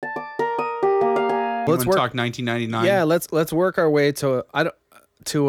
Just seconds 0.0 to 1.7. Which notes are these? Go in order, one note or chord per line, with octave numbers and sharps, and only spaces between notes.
A5
D6
A#4
D#6
G4
A#3
F5
G#5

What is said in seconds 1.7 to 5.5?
want to work- talk 1999? Yeah, let's let's work our way to I don't to